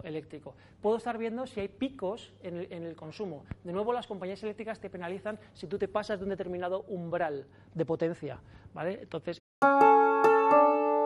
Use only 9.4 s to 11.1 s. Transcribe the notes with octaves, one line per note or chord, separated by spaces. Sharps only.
C#4
A4
A4
D4